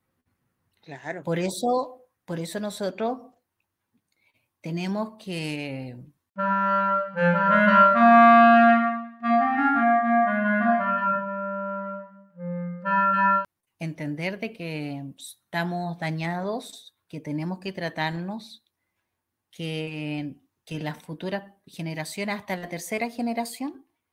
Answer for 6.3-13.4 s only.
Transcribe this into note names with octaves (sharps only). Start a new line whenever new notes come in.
G3
F3
G3
G#3
G3
A#3
A#3
C4
C#4
A#3
A#3
G#3
G#3
A#3
G3
G3
G3
F3
G3
G3